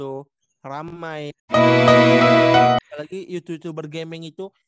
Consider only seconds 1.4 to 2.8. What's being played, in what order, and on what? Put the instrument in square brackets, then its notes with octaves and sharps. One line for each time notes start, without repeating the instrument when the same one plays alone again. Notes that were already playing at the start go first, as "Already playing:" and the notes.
[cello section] B2 A#3 E4 B4 [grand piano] D#5
[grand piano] D#5
E5
F#5